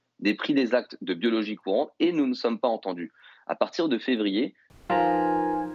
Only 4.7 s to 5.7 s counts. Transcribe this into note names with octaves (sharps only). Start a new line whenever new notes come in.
F3 D#4 F4 A#4 B4 G#5 A#5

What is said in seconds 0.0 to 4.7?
des prix des actes de biologie courante et nous ne sommes pas entendus. À partir de février,